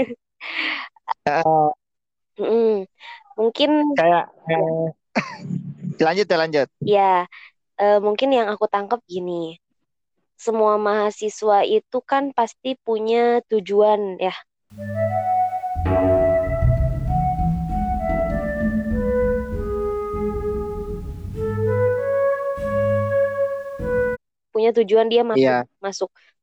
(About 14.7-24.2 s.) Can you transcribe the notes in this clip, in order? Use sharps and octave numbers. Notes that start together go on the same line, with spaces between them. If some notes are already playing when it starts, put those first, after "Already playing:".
Already playing: G#2
D5
E5
F#5
E2
F#2 E5
E2
B2
B2
C#3
D3
E3 F#5
E3
G#3 F#5
A3
E5
B3
A3 D5
A3
G#3 B4
A3
A3 G#4
G#3
B3
A3
F#3
C#3
E2
F#2
G#2 A4
B4
C#5
G#2 C#5
A2 B4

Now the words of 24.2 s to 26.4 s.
punya tujuan dia masuk yeah. masuk